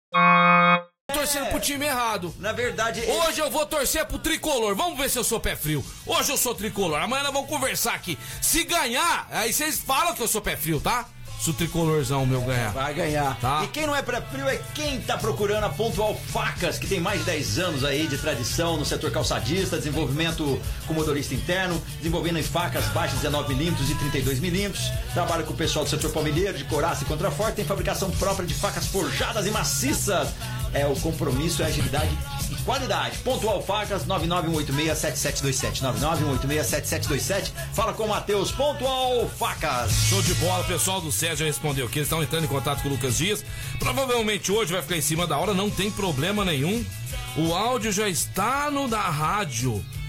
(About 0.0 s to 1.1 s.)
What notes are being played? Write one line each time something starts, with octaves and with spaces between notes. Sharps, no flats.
F3 C#6 D#6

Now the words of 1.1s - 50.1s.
torcendo pro time errado. Na verdade, ele- Hoje eu vou torcer pro tricolor. Vamos ver se eu sou pé frio. Hoje eu sou tricolor. Amanhã nós vamos conversar aqui. Se ganhar, aí vocês falam que eu sou pé frio, tá? Se o tricolorzão meu ganhar. Vai ganhar. Tá. E quem não é pré-frio é quem tá procurando a Pontual Facas, que tem mais de 10 anos aí de tradição no setor calçadista, desenvolvimento com motorista interno, desenvolvendo em facas baixas 19mm e 32mm. Trabalha com o pessoal do setor palmilheiro, de coraça e contraforte, tem fabricação própria de facas forjadas e maciças. É o compromisso, é agilidade e qualidade. Pontual Facas 991867727. 991867727. Fala com o Matheus. Pontual Facas. Show de bola, pessoal do já respondeu que eles estão entrando em contato com o Lucas Dias. Provavelmente hoje vai ficar em cima da hora, não tem problema nenhum. O áudio já está no da rádio.